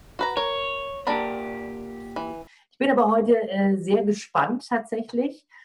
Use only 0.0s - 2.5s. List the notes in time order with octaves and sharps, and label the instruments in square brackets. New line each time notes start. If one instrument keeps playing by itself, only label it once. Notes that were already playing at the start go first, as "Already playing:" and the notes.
[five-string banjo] F#4 B4 A#5
[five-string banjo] A#4 [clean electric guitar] C#5
[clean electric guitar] A#2 G4 [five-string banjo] D4 A#4 B5
[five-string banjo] E3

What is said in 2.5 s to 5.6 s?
Ich bin aber heute äh, sehr gespannt tatsächlich